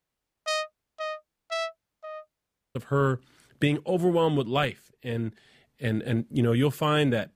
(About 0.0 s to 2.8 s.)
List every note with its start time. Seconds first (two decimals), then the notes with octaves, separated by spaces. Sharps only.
0.46 D#5
0.99 D#5
1.51 E5
2.03 D#5